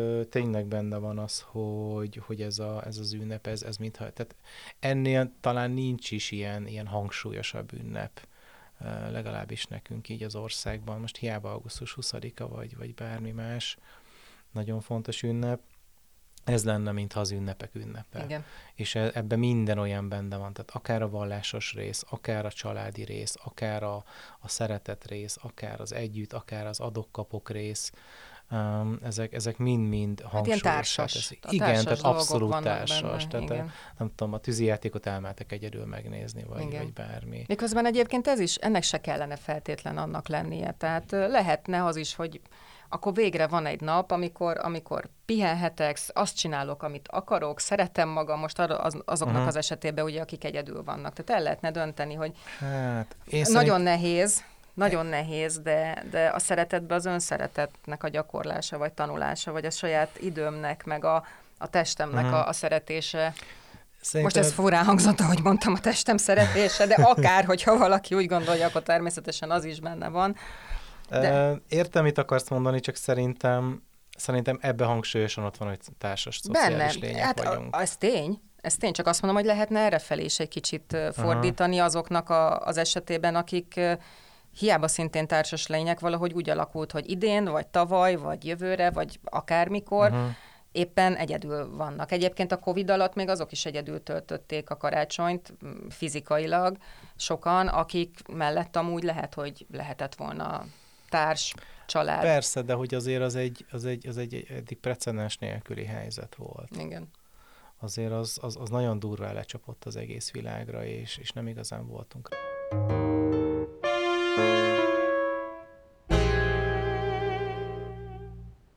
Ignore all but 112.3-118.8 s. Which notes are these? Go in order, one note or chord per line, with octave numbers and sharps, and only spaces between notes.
C#5
G#2
D#2
A4
F4 D5
A2 A4 C#5 F5
E4
A#1 E3 G#3 C4 G4